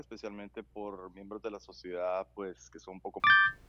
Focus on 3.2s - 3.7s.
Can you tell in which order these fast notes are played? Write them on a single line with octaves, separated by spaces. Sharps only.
D6 A6 G6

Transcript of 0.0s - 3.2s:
especialmente por miembros de la sociedad, pues, que son un poco